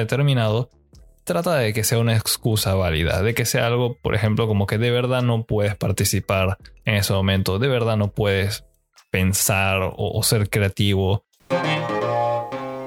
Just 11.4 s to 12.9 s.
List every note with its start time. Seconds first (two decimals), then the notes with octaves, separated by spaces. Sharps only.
11.50 C3 F3
11.63 A#2 D#3
11.77 A#2
11.89 G#2
12.01 A#2
12.52 C3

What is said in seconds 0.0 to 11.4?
determinado, trata de que sea una excusa válida, de que sea algo, por ejemplo, como que de verdad no puedes participar en ese momento, de verdad no puedes pensar o, ser creativo